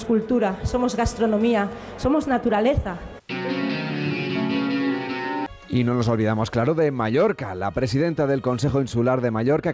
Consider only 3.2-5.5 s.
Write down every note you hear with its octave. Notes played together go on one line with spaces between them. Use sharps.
C3 F#3
C#3 C4
A3
D#3
A3
D3 F#3
A#2
C#3
F#3
C#3 A3
C#3 B3
B3
C#3
F#4
C3 F#4
C3 F#4
D4